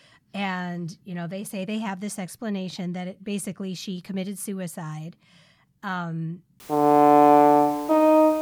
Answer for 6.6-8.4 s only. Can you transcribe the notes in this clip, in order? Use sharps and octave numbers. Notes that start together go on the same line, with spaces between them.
D3
D#4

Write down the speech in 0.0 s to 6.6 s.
And, you know, they say they have this explanation that it, basically she committed suicide um,